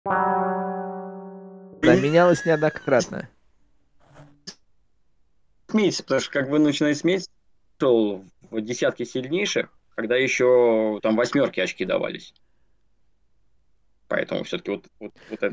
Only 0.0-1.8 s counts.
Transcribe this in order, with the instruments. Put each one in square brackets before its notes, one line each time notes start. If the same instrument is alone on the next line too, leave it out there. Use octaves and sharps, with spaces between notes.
[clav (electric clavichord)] F#3 G3